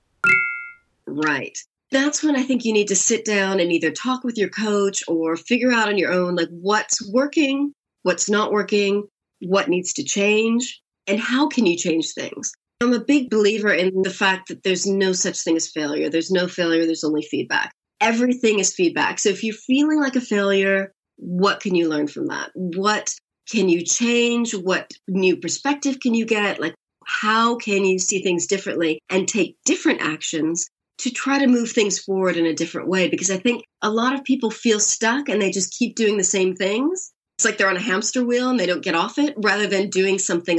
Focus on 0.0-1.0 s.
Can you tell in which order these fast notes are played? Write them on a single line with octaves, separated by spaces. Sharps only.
F6 E7 C7 C#7